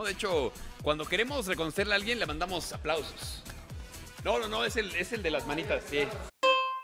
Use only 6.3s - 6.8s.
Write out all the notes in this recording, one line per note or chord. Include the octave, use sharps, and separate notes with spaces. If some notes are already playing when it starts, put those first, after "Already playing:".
C5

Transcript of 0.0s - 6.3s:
De hecho, cuando queremos reconocerle a alguien le mandamos aplausos. No, no, no, es el, es el de las manitas, sí.